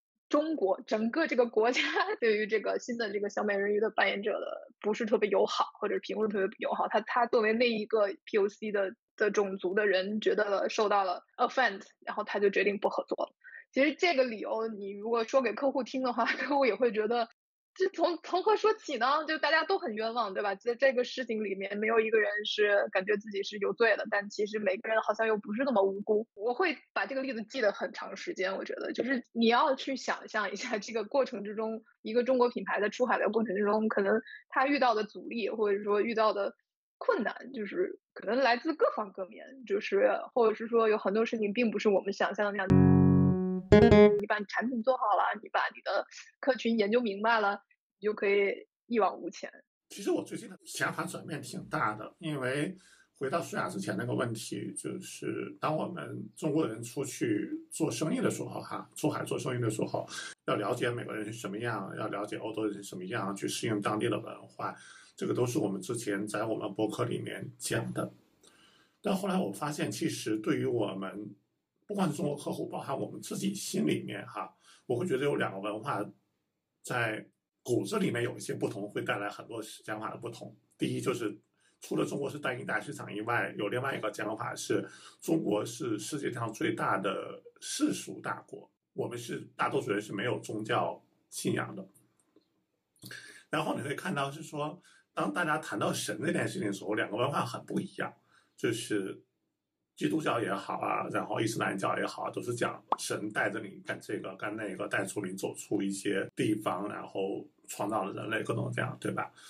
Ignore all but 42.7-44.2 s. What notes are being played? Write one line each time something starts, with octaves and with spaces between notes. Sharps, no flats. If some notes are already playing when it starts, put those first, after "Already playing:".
Already playing: F#2 C#3 F#3
G#3
A#3
G#3